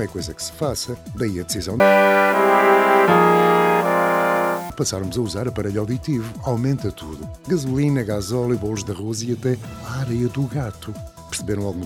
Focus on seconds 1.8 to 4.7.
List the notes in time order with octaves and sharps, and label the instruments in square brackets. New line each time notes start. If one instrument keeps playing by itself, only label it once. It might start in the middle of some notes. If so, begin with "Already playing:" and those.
Already playing: [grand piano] G3 [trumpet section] D4 G4 B4
[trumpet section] G#3 C4 E4 G4
[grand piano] F3 [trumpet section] G3 A#3 D#4 G#4
[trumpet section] G#3 C4 F4 A#4 D5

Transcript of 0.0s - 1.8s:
é coisa que se faça. Daí a decisão